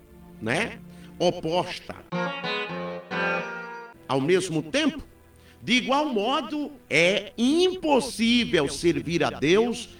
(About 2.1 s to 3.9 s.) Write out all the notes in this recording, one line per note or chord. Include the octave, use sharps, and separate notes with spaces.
F3 A#3
C#4
G#3 B3
F2
F2 G3 B3
A#3